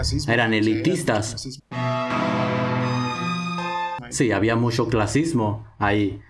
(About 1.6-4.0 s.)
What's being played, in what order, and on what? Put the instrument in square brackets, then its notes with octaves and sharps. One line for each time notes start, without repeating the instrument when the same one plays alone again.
[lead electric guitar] B2 [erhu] E5
[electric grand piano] F2 G#2 C#3 [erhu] E4
[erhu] D#6
[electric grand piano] F3
[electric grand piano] C5 [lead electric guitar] A5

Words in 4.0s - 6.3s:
Sí, había mucho clasismo ahí.